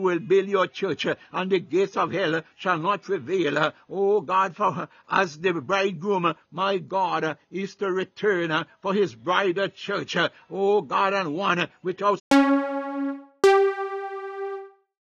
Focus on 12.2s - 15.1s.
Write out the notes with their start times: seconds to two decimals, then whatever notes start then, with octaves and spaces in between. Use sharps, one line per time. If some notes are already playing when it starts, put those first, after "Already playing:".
12.31 C#4
13.44 G4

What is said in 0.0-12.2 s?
will build your church uh, and the gates of hell shall not prevail. Oh God, for as the bridegroom, my God, is to return for his bridal church. Oh God, and one without